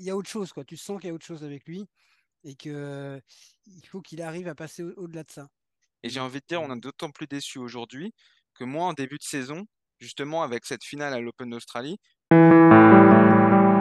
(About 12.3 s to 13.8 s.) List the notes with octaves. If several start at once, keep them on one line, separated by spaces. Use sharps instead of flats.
E3
E3
A2
G3
A2
G3
G3